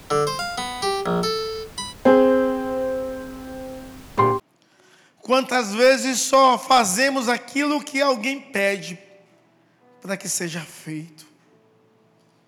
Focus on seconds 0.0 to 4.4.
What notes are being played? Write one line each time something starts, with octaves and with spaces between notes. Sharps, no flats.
D3
C5
F5
B3
G4
A#1
A4
B5
C4 G#4 C5
D2 A#2 G4 C6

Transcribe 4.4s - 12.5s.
Quantas vezes só fazemos aquilo que alguém pede para que seja feito.